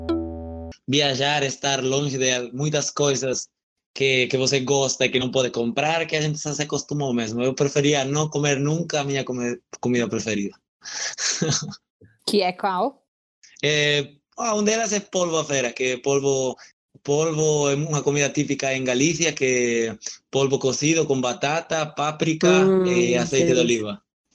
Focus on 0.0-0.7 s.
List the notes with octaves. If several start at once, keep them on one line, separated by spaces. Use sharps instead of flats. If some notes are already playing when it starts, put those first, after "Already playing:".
Already playing: E2
E4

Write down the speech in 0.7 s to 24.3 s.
viajar, estar longe de muitas coisas que, que você gosta e que não pode comprar, que a gente se acostumou mesmo. Eu preferia não comer nunca a minha comi- comida preferida. Que é qual? Eh, ah, uma delas é polvo a feira, que polvo, polvo é uma comida típica em Galícia, que é polvo cozido com batata, páprica Hum, e azeite de oliva.